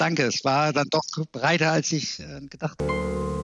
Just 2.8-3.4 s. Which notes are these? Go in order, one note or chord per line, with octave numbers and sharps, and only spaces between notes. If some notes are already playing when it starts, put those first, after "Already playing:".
Already playing: D2 D3 F#3 A#3
C6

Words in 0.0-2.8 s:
Danke. Es war dann doch breiter, als ich äh, gedacht